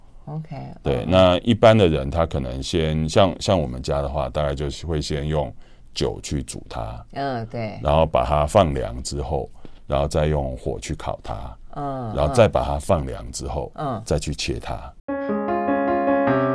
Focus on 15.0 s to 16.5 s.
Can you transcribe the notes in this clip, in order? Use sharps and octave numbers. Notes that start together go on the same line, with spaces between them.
C#4
G#3
F4
C#4
F4
C#4
C3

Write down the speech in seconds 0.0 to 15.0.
OK。对，那一般的人他可能先像像我们家的话，大概就是会先用。酒去煮它，嗯，对，然后把它放凉之后，然后再用火去烤它，嗯，然后再把它放凉之后，嗯，再去切它，